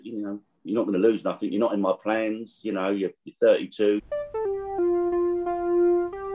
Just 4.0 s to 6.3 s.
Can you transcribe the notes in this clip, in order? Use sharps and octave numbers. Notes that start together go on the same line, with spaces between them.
D5
A4
G4
F4
F4
F4
G4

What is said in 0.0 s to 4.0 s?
You know, you're not going to lose nothing. You're not in my plans. You know, you're, you're 32.